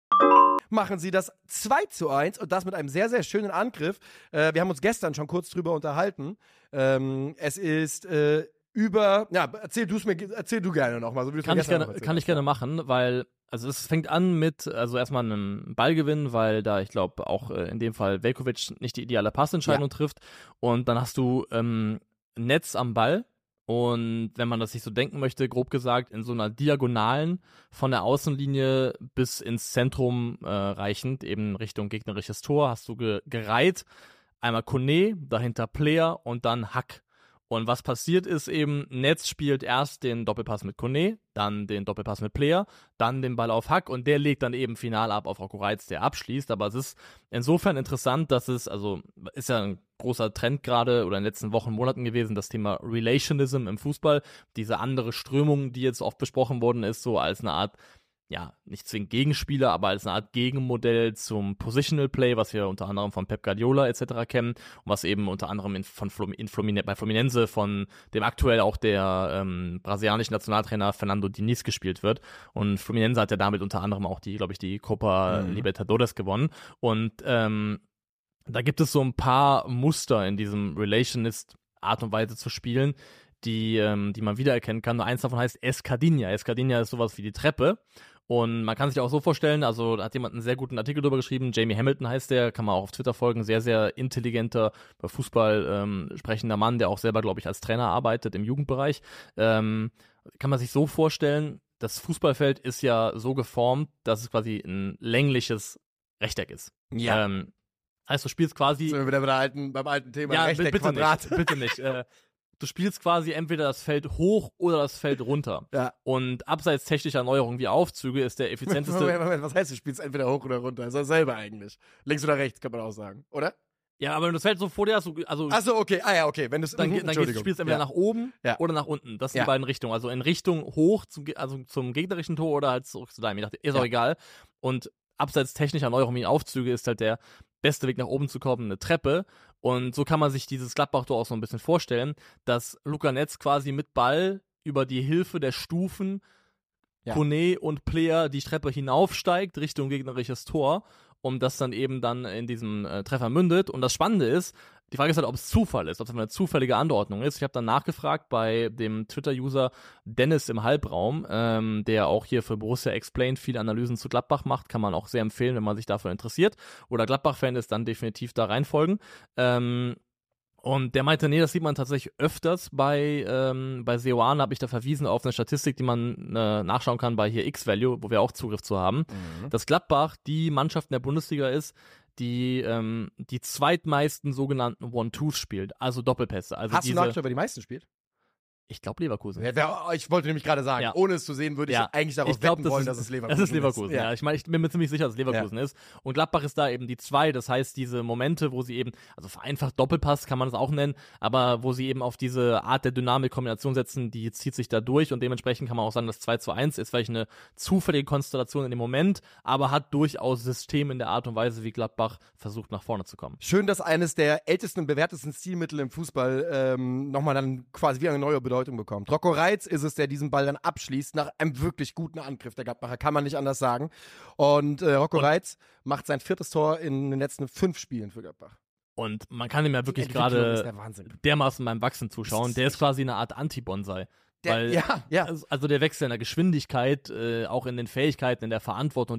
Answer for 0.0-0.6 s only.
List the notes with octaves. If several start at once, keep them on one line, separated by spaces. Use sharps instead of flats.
D6
D4 F#4 A#4 C#5 D#6
B5
C6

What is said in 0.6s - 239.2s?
machen sie das 2 zu 1 und das mit einem sehr, sehr schönen Angriff. Äh, wir haben uns gestern schon kurz drüber unterhalten. Ähm, es ist äh, über, ja, erzähl du es mir, erzähl du gerne nochmal, so wie du Kann ich gerne, kann ich gerne machen, weil also es fängt an mit also erstmal einem Ballgewinn, weil da ich glaube auch äh, in dem Fall Velkovic nicht die ideale Passentscheidung trifft und dann hast du ähm, Netz am Ball und wenn man das sich so denken möchte, grob gesagt in so einer Diagonalen von der Außenlinie bis ins Zentrum äh, reichend, eben Richtung gegnerisches Tor, hast du ge gereiht einmal Kone, dahinter Player und dann Hack. Und was passiert ist eben, Netz spielt erst den Doppelpass mit Kone, dann den Doppelpass mit Player, dann den Ball auf Hack und der legt dann eben final ab auf Rocco Reitz, der abschließt. Aber es ist insofern interessant, dass es, also ist ja ein großer Trend gerade oder in den letzten Wochen, Monaten gewesen, das Thema Relationism im Fußball, diese andere Strömung, die jetzt oft besprochen worden ist, so als eine Art ja, nicht zwingend Gegenspieler, aber als eine Art Gegenmodell zum Positional Play, was wir unter anderem von Pep Guardiola etc. kennen und was eben unter anderem in, von Flum, in Flumine, bei Fluminense von dem aktuell auch der ähm, brasilianischen Nationaltrainer Fernando Diniz gespielt wird. Und Fluminense hat ja damit unter anderem auch die, glaube ich, die Copa Mhm. Libertadores gewonnen. Und ähm, da gibt es so ein paar Muster in diesem Relationist Art und Weise zu spielen, die, ähm, die man wiedererkennen kann. Nur eins davon heißt Escadinha. Escadinha ist sowas wie die Treppe. Und man kann sich auch so vorstellen, also da hat jemand einen sehr guten Artikel drüber geschrieben, Jamie Hamilton heißt der, kann man auch auf Twitter folgen, sehr, sehr intelligenter, über Fußball ähm, sprechender Mann, der auch selber, glaube ich, als Trainer arbeitet im Jugendbereich. Ähm, kann man sich so vorstellen, das Fußballfeld ist ja so geformt, dass es quasi ein längliches Rechteck ist. Ja. Ähm, heißt, du spielst quasi Sind wir wieder bei der alten, beim alten Thema ja, Rechteck, bitte Quadrat. nicht, bitte nicht. Äh, du spielst quasi entweder das Feld hoch oder das Feld runter. Ja. Und abseits technischer Erneuerungen wie Aufzüge ist der effizienteste. Moment, Moment, was heißt, du spielst entweder hoch oder runter? Ist dasselbe eigentlich. Links oder rechts, kann man auch sagen, oder? ja, aber wenn du das Feld so vor dir hast, so- also Ach so, okay. Ah ja, okay. Wenn du dann, ge- dann gehst, du spielst entweder ja. nach oben Ja. oder nach unten. Das sind Ja. die beiden Richtungen. Also in Richtung hoch, zum, also zum gegnerischen Tor oder halt zurück zu deinem. Ist auch egal. Und abseits technischer Erneuerungen wie Aufzüge ist halt der beste Weg nach oben zu kommen, eine Treppe. Und so kann man sich dieses Gladbach-Tor auch so ein bisschen vorstellen, dass Luca Netz quasi mit Ball über die Hilfe der Stufen Ja. Kone und Player die Treppe hinaufsteigt Richtung gegnerisches Tor, um das dann eben dann in diesem äh, Treffer mündet. Und das Spannende ist, die Frage ist halt, ob es Zufall ist, ob es eine zufällige Anordnung ist. Ich habe dann nachgefragt bei dem Twitter-User Dennis im Halbraum, ähm, der auch hier für Borussia Explained viele Analysen zu Gladbach macht. Kann man auch sehr empfehlen, wenn man sich dafür interessiert. Oder Gladbach-Fan ist, dann definitiv da reinfolgen. Ähm, und der meinte, nee, das sieht man tatsächlich öfters bei ähm, bei Seoane habe ich da verwiesen auf eine Statistik, die man äh, nachschauen kann bei hier X-Value, wo wir auch Zugriff zu haben, Mhm. dass Gladbach die Mannschaft in der Bundesliga ist, die ähm, die zweitmeisten sogenannten One-Twos spielt, also Doppelpässe. Also Hast du diese, nachgeschaut, wer die meisten spielt? Ich glaube Leverkusen. Ja, wer- Ich wollte nämlich gerade sagen, Ja. ohne es zu sehen, würde ich Ja. eigentlich darauf Ich glaub, wetten das wollen, ist- dass es Leverkusen Das ist Leverkusen, ja. Ja. Ich meine, ich bin mir ziemlich sicher, dass es Leverkusen ist. Und Gladbach ist da eben die zwei. Das heißt, diese Momente, wo sie eben, also vereinfacht Doppelpass kann man es auch nennen, aber wo sie eben auf diese Art der Dynamik-Kombination setzen, die zieht sich da durch und dementsprechend kann man auch sagen, dass 2 zu 1 ist vielleicht eine zufällige Konstellation in dem Moment, aber hat durchaus System in der Art und Weise, wie Gladbach versucht, nach vorne zu kommen. Schön, dass eines der ältesten und bewährtesten Stilmittel im Fußball ähm, nochmal dann quasi wie eine neue Bedeutung bekommt. Rocco Reitz ist es, der diesen Ball dann abschließt nach einem wirklich guten Angriff der Gladbacher, kann man nicht anders sagen. Und äh, Rocco Reitz macht sein viertes Tor in den letzten fünf Spielen für Gladbach. Und man kann ihm ja wirklich gerade der dermaßen beim Wachsen zuschauen. Ist Der ist quasi eine Art Anti-Bonsai. Der, Weil ja, ja. Also, also der Wechsel in der Geschwindigkeit, äh, auch in den Fähigkeiten, in der Verantwortung,